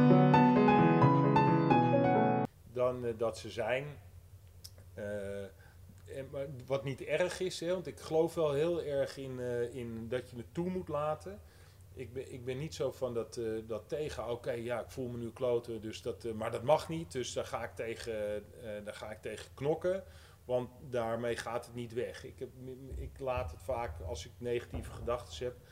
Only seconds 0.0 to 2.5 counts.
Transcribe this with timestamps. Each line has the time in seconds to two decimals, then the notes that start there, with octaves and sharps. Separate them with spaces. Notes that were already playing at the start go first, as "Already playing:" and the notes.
Already playing: D3 B3
0.10 F#3
0.34 B3 A5
0.56 G#3
0.68 G#5
0.78 E3
1.01 C#3 B5
1.24 G#3
1.36 A5
1.47 E3
1.70 B2 G#5
1.93 C#4
2.04 F#5
2.15 A3